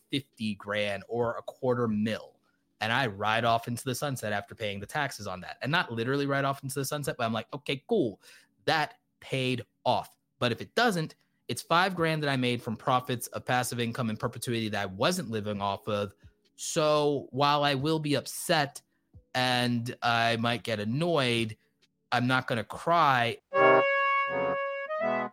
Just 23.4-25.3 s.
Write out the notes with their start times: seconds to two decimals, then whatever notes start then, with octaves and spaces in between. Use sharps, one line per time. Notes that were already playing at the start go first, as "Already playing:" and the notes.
23.53 C3 D#3 G3 C#5
24.27 F2 C#3 F#3 B3
24.89 D#5
25.00 B2 G#3 B3 E5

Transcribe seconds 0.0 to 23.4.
50 grand or a quarter mil. And I ride off into the sunset after paying the taxes on that. And not literally ride off into the sunset, but I'm like, okay, cool that paid off. But if it doesn't, It's five grand that I made from profits of passive income in perpetuity that I wasn't living off of. So while I will be upset and I might get annoyed, I'm not going to cry